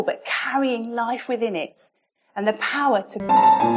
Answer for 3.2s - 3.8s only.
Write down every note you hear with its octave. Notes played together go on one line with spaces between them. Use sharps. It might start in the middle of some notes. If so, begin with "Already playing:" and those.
Already playing: G3
C4 A5
A#5
A5
A#2 G#5